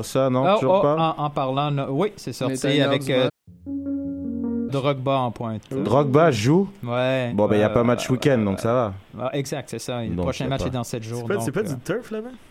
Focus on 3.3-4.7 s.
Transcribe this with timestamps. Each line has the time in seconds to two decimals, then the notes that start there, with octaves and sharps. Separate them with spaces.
3.47 F2
3.66 C#4
3.86 C#4
4.05 F2
4.24 A#3
4.44 A#3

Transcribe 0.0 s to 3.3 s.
ça, non? Ah, toujours oh, pas? en, en parlant oui c'est sorti avec euh.